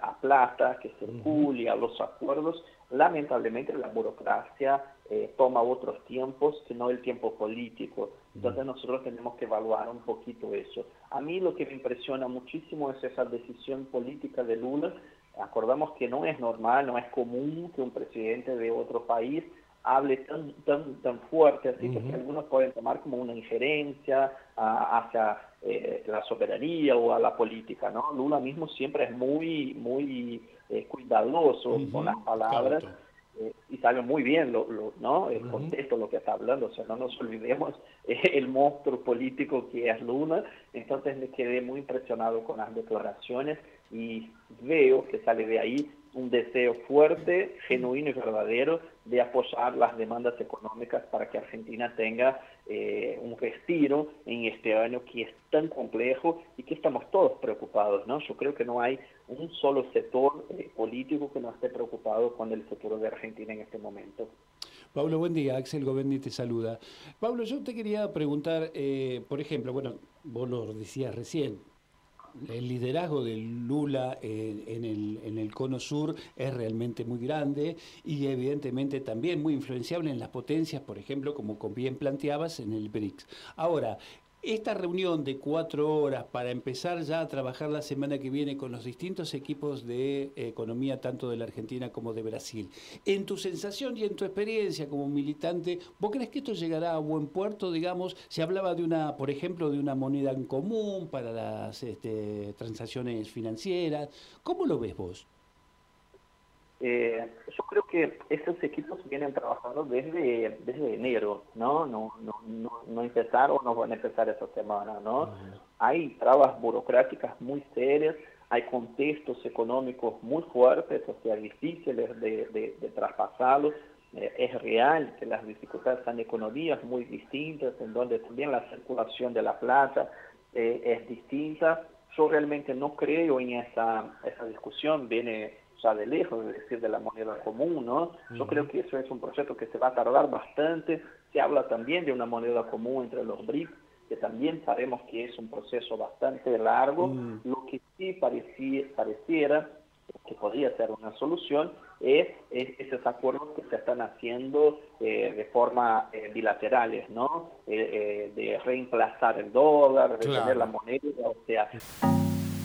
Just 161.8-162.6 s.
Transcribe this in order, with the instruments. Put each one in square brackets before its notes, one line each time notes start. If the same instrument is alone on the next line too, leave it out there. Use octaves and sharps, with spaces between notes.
[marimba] G2 D#3 F#3 A3 C4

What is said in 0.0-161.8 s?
a plata, que circule, a los acuerdos, lamentablemente la burocracia eh, toma otros tiempos que no el tiempo político. Entonces nosotros tenemos que evaluar un poquito eso. A mí lo que me impresiona muchísimo es esa decisión política de Lula. Acordamos que no es normal, no es común que un presidente de otro país hable tan tan tan fuerte, así que algunos pueden tomar como una injerencia hacia eh, la soberanía o a la política, ¿no? Lula mismo siempre es muy muy eh, cuidadoso con las palabras eh, y sabe muy bien lo, lo ¿no? el contexto, lo que está hablando, o sea, no nos olvidemos el monstruo político que es Lula, entonces me quedé muy impresionado con las declaraciones y veo que sale de ahí un deseo fuerte, genuino y verdadero de apoyar las demandas económicas para que Argentina tenga eh, un respiro en este año que es tan complejo y que estamos todos preocupados, ¿no? Yo creo que no hay un solo sector eh, político que no esté preocupado con el futuro de Argentina en este momento. Pablo, buen día. Axel Govendi te saluda. Pablo, yo te quería preguntar, eh, por ejemplo, bueno, vos lo decías recién, el liderazgo de Lula en, el, en, el, cono sur es realmente muy grande y evidentemente también muy influenciable en las potencias, por ejemplo, como bien planteabas, en el BRICS. Ahora, esta reunión de cuatro horas para empezar ya a trabajar la semana que viene con los distintos equipos de economía, tanto de la Argentina como de Brasil. En tu sensación y en tu experiencia como militante, ¿vos crees que esto llegará a buen puerto? Digamos, se hablaba de una, por ejemplo, de una moneda en común para las este, transacciones financieras. ¿Cómo lo ves vos? Eh, yo creo que esos equipos vienen trabajando desde, desde enero, ¿no? No, no, no, no empezaron o no van a empezar esta semana, ¿no? Hay trabas burocráticas muy serias, hay contextos económicos muy fuertes, o sea, difíciles de, de, traspasarlos. Eh, es real que las dificultades están en economías muy distintas, en donde también la circulación de la plata eh, es distinta. Yo realmente no creo en esa, esa discusión, viene ya de lejos, es decir, de la moneda común, ¿no? Yo creo que eso es un proceso que se va a tardar bastante. Se habla también de una moneda común entre los BRICS, que también sabemos que es un proceso bastante largo. Mm. Lo que sí pareciera que podría ser una solución es, esos acuerdos que se están haciendo eh, de forma eh, bilaterales, ¿no? Eh, de reemplazar el dólar, de tener la moneda, o sea,